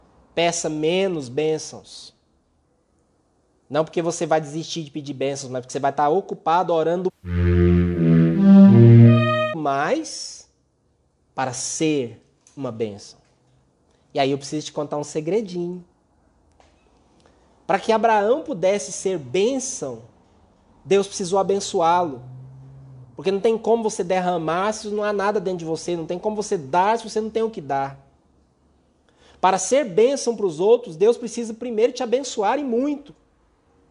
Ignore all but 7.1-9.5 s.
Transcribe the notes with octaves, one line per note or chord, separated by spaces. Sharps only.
F2
E2
G3
A#2
D#5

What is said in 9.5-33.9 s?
mais para ser uma bênção. E aí eu preciso te contar um segredinho. Para que Abraão pudesse ser bênção, Deus precisou abençoá-lo. Porque não tem como você derramar se não há nada dentro de você, não tem como você dar se você não tem o que dar. Para ser bênção para os outros, Deus precisa primeiro te abençoar e muito.